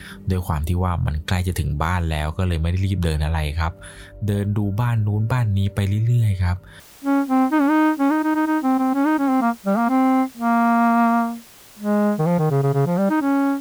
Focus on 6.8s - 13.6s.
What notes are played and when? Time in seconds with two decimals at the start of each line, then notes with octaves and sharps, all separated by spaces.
7.05 C#4
7.28 C4
7.52 D#4
7.61 C#4
7.70 D#4
7.99 C#4
8.11 D#4
8.24 D#4
8.35 D#4
8.47 D#4
8.63 C4
8.79 C4
8.95 C#4
9.06 D#4
9.19 C#4
9.30 C4
9.42 A#3
9.66 G3
9.78 A#3
9.89 C4
10.37 A#3
11.79 G#3
12.19 D#3
12.27 F3
12.39 D#3
12.51 C#3
12.63 C#3
12.74 C#3
12.87 F3
12.98 G3
13.10 D#4
13.22 C#4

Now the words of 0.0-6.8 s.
ด้วยความที่ว่ามันใกล้จะถึงบ้านแล้วก็เลยไม่ได้รีบเดินอะไรครับเดินดูบ้านนู้นบ้านนี้ไปเรื่อยๆ ครับ